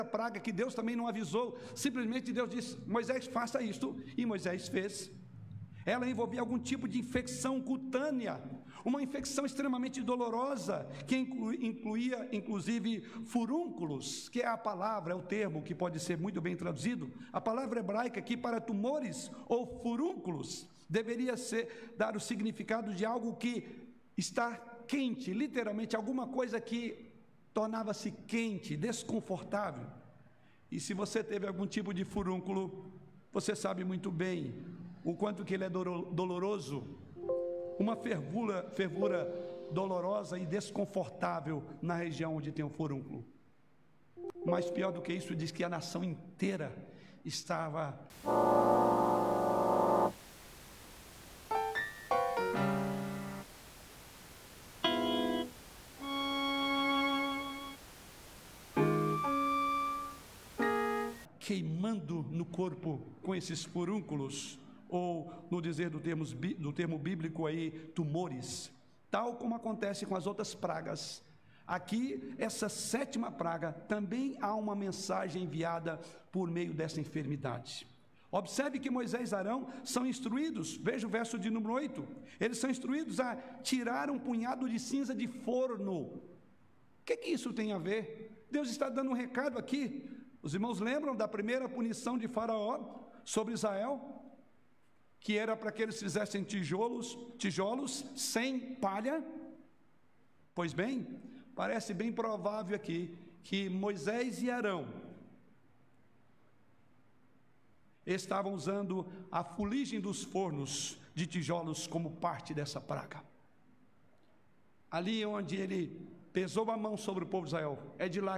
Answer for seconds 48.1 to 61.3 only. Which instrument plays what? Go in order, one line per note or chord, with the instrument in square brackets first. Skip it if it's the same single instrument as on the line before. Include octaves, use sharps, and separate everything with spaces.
[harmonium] A#2 F3 F#3 G#3 B3 D4
[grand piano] A4 G5
A6 A#6
B4 C5 F5 G5 C#6
F#3 A#4
C2 C#3 G3
[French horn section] G#2 B3 [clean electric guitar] E4 F4
[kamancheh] C#4 C#6
[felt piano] D#3 G#3 F4 [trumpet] D6
[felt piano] C#4
[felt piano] A#3 A#6 [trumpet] G#4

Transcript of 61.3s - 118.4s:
queimando no corpo com esses furúnculos, ou no dizer do, do termo bíblico aí, tumores, tal como acontece com as outras pragas Aqui, essa sétima praga, também há uma mensagem enviada por meio dessa enfermidade. Observe que Moisés e Arão são instruídos, veja o verso de número 8. Eles são instruídos a tirar um punhado de cinza de forno. O que, que isso tem a ver? Deus está dando um recado aqui. Os irmãos lembram da primeira punição de Faraó sobre Israel? Que era para que eles fizessem tijolos, tijolos sem palha? Pois bem, parece bem provável aqui que Moisés e Arão estavam usando a fuligem dos fornos de tijolos como parte dessa praga. Ali onde ele pesou a mão sobre o povo de Israel, é de lá